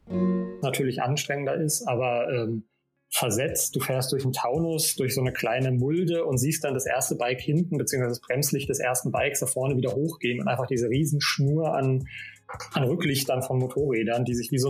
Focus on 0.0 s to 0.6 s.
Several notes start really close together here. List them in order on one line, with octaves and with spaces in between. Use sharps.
A#3 F#3 F4